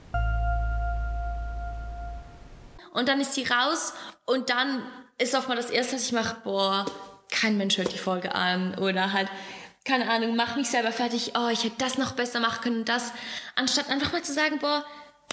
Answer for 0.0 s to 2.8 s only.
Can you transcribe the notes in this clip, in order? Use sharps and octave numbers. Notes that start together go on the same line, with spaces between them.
A1 F5 F6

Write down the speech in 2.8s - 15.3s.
Und dann ist sie raus. Und dann ist oft mal das Erste, was ich mache, boah, kein Mensch hört die Folge an. Oder halt, keine Ahnung, mach mich selber fertig. Oh, ich hätte das noch besser machen können. Das, anstatt einfach mal zu sagen, boah,